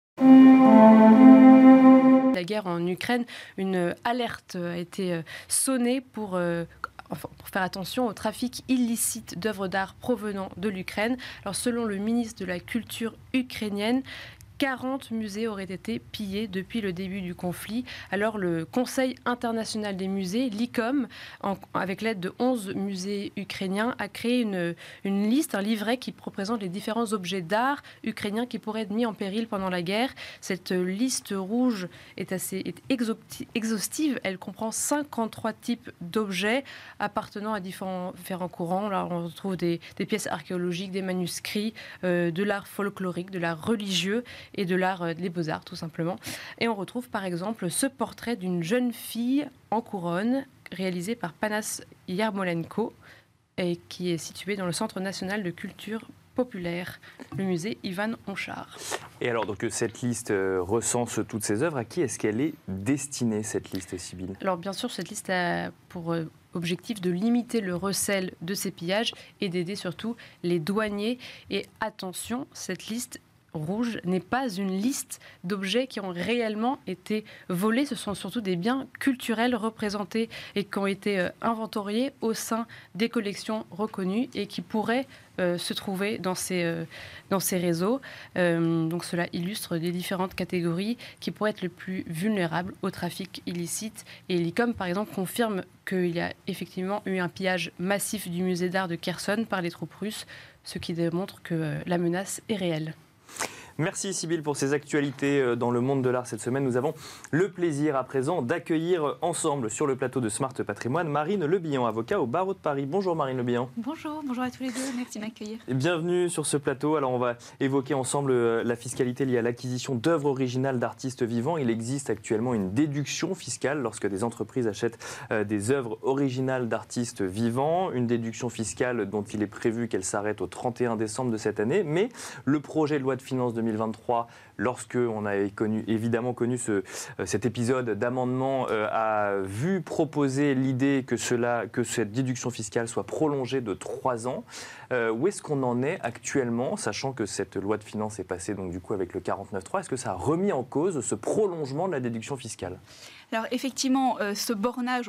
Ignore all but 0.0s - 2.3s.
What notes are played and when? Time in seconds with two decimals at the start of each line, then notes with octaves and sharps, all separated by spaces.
0.20 C4
0.68 A3
1.15 C4